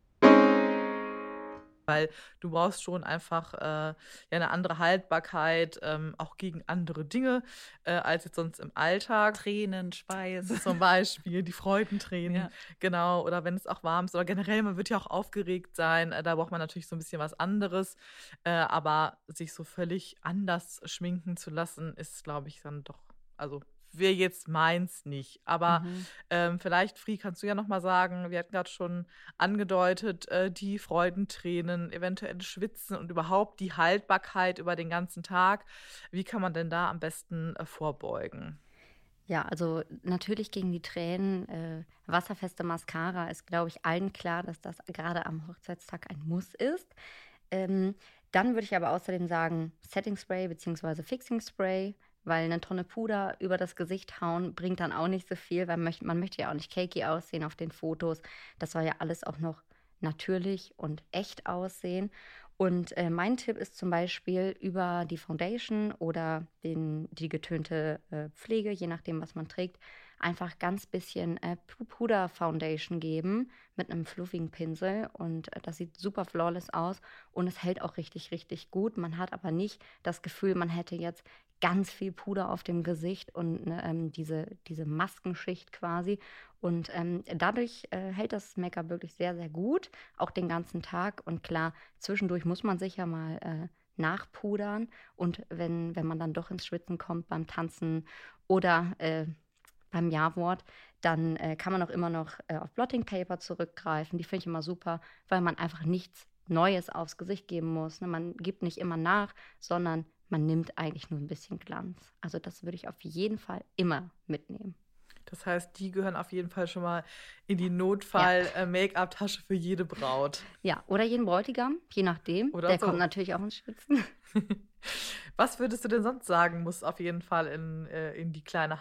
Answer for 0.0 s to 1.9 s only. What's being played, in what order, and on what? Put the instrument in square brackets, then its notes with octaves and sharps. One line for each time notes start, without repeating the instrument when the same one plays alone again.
[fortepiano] G#3 C4 C#4 D#4